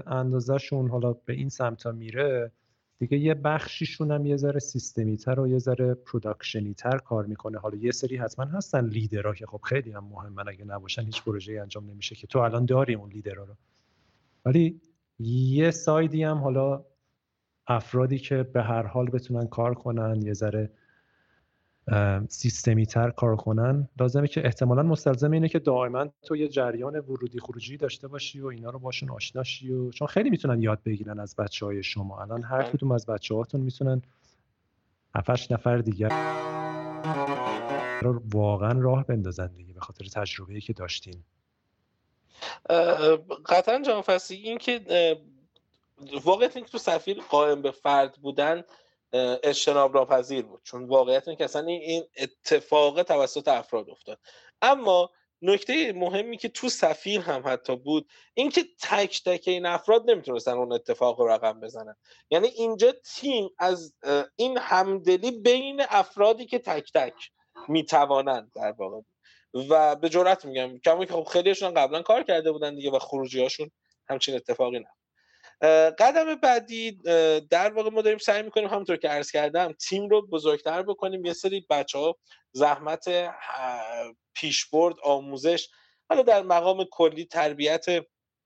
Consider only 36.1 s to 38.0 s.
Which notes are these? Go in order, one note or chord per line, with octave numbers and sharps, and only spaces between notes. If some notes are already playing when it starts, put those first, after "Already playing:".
Already playing: B2 D#3
D#3
C#3
C#3
B2
G#2
A#2
C#3
B2